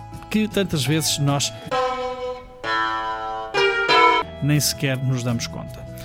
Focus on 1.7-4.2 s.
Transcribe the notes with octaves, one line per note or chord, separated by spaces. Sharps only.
B3
A2
G4 A#4
A#3 E4 A4